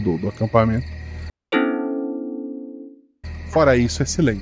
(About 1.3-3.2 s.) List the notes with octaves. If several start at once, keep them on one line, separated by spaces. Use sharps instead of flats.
B3 C#4 D4 E4 A4 C5